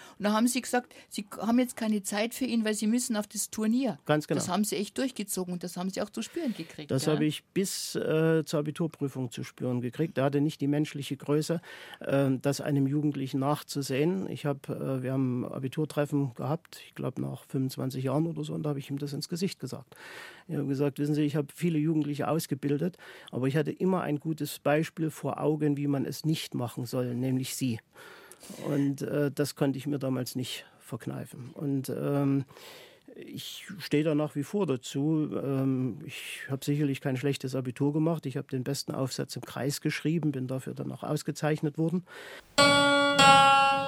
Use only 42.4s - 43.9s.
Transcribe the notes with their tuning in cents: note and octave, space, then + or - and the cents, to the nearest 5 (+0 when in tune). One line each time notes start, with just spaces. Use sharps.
C#4 +40
C#4 -20